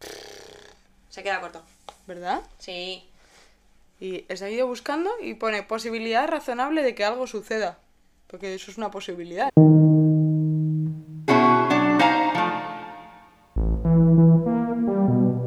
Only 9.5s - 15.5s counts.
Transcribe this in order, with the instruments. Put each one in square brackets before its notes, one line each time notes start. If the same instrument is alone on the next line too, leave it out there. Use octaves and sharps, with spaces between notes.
[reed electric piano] D#3
[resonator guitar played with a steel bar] B2 C#4 E4 F#4 G#4
F#3 D4
D#4 C5 F5 G#5 A#5
F3 A3
[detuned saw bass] A1
E3
E3
A#3
G3
B2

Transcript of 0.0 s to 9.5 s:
Se queda corto. ¿Verdad? Sí. Y he seguido buscando y pone posibilidad razonable de que algo suceda. Porque eso es una posibilidad.